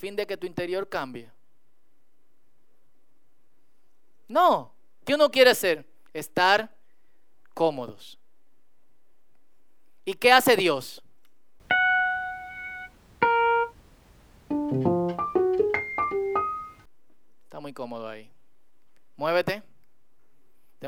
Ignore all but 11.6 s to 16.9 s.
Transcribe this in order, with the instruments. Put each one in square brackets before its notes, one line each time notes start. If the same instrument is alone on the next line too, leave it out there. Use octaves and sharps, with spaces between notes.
[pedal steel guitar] F#5
A#4
[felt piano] D4
C3
F3
D6
F#4
G#4
C7
D6
G4
D#6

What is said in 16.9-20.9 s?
Está muy cómodo ahí. Muévete. Te